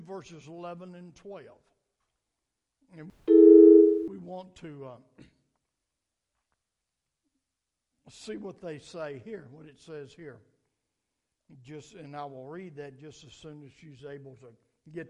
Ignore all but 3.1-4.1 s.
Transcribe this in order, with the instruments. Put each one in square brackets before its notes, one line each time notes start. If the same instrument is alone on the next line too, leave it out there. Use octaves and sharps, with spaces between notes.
[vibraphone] E4 G#4 A4